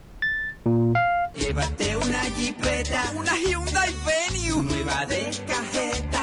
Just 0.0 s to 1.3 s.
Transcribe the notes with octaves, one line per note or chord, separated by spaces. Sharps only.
A6
A#2
F5